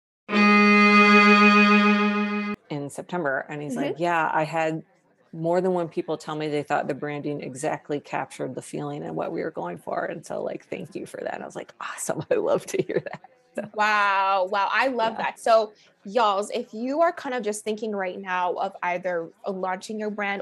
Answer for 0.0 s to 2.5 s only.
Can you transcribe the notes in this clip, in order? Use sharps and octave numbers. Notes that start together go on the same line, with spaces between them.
G#3 G#4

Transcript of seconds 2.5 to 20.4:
in September. And he's like, mm-hmm. yeah, I had more than when people tell me they thought the branding exactly captured the feeling and what we were going for. And so, like, thank you for that. I was like, awesome. I love to hear that. So, wow. Wow. I love yeah. that. So, y'all's, if you are kind of just thinking right now of either launching your brand